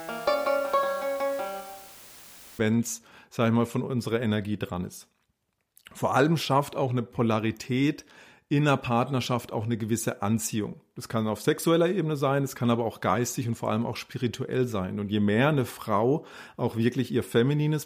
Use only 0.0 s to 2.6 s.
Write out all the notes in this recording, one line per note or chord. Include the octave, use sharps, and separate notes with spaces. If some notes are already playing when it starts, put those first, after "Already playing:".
Already playing: E3
A#3
C#4 D5
C#4 D5
G3
C#5
G3
C#4
C#4
G3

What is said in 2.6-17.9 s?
wenn es, sag ich mal, von unserer Energie dran ist. Vor allem schafft auch eine Polarität in einer Partnerschaft auch eine gewisse Anziehung. Das kann auf sexueller Ebene sein, es kann aber auch geistig und vor allem auch spirituell sein. Und je mehr eine Frau auch wirklich ihr feminines